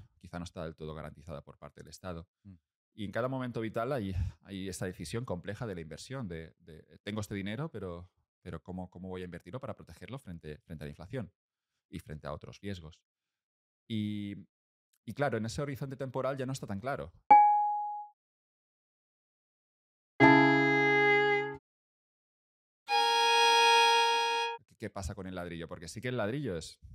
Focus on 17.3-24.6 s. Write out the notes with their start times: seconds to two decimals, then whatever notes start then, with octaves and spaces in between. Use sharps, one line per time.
17.31 G#5
20.20 C#3 E4 G#4 A5
22.90 A#4 G#5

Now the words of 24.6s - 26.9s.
qué, pasa con el ladrillo, porque sí que el ladrillo es